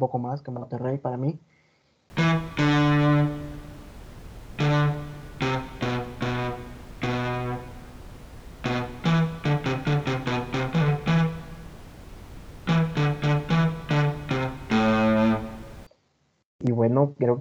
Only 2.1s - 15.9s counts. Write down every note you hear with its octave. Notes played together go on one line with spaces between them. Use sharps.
E3
D3
D3
C3
B2
B2
B2
B2
E3
D3
C3
D3
C3
B2
C3
E3
D3
E3
E3
D3
D3
E3
D3
C3
A2